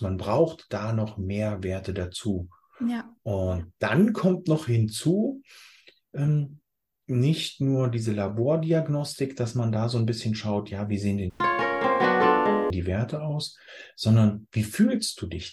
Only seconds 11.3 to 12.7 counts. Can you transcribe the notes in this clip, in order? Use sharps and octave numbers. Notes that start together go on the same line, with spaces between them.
F4 C#5
C#4 A#4 C#5
A#3 C4
F#3 B3 D4 F#4
D4 F4 A4
G#3